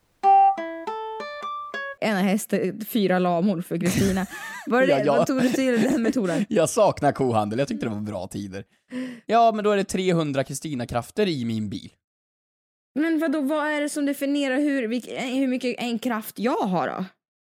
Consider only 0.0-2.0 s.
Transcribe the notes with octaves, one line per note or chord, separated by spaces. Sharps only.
G4
E4
A4
D5
D6
C#5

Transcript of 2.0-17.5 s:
En häst, fyra lamor för Kristina. Var det Ja, det? ja. Vad tog du till den metoden? Jag saknar kohandel, jag tyckte det var bra tider. Ja, men då är det 300 Kristina-krafter i min bil. Men vadå, vad är det som definierar hur, hur mycket en kraft jag har då?